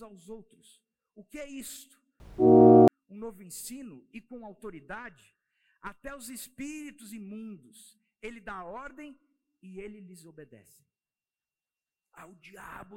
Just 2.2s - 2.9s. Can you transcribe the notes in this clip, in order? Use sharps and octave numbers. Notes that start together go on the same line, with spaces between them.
A#2 A#3 D#4 F#4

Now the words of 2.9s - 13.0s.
Um novo ensino e com autoridade? Até os espíritos imundos, ele dá ordem e ele lhes obedece. Ah, o diabo